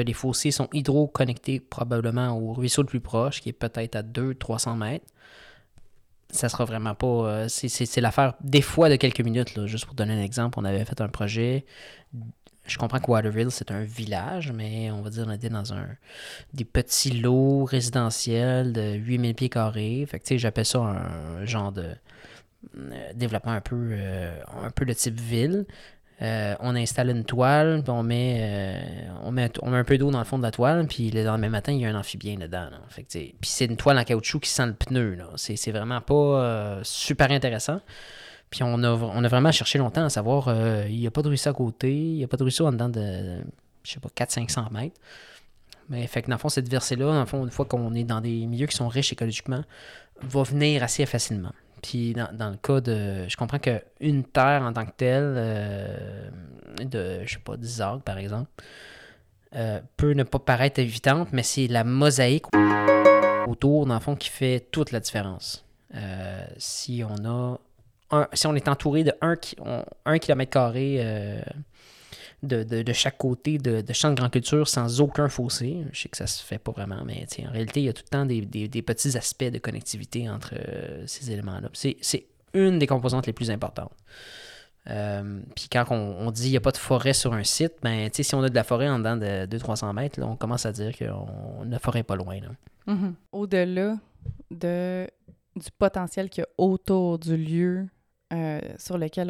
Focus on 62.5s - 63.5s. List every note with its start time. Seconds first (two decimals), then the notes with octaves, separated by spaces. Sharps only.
62.53 G#2 G#4
62.70 G#4
62.88 C#5
63.05 C#5
63.22 C#5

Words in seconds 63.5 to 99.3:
autour, dans le fond, qui fait toute la différence. Euh, si on a. Si on est entouré de 1 km carré de, chaque côté de, de champs de grande culture sans aucun fossé. Je sais que ça se fait pas vraiment, mais en réalité, il y a tout le temps des, petits aspects de connectivité entre ces éléments-là. C'est une des composantes les plus importantes. Euh, puis quand on, dit qu'il n'y a pas de forêt sur un site, ben, si on a de la forêt en dedans de 200-300 mètres, on commence à dire que la forêt pas loin. Mm-hmm. Au-delà de, du potentiel qu'il y a autour du lieu euh, sur lequel